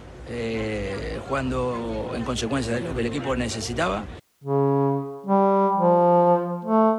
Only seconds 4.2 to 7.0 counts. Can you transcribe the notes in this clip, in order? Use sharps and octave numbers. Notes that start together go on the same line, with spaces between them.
C#3
G3
F3
A3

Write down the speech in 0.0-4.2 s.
eh, jugando en consecuencia de lo que el equipo necesitaba